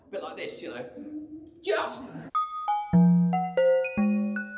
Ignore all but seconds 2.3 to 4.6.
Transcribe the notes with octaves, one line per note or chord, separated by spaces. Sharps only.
D#6
G#5
F3
F#5
C5
D#7
G#3
F#6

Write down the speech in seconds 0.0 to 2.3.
A bit like this, you know. Just,